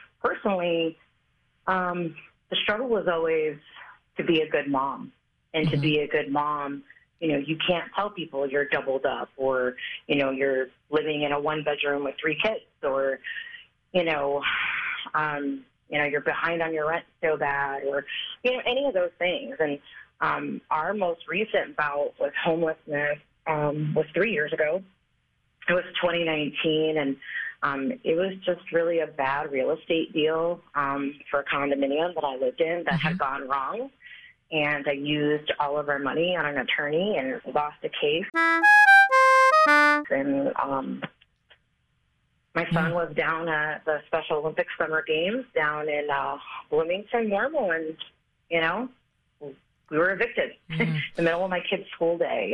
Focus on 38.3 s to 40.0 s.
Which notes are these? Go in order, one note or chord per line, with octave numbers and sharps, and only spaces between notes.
E4
G#5
G5
C5
D#5
D4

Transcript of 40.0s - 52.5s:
And um, my son mm-hmm. was down at the Special Olympics Summer Games down in uh, Bloomington, Normal, and you know we were evicted mm-hmm. in the middle of my kid's school day.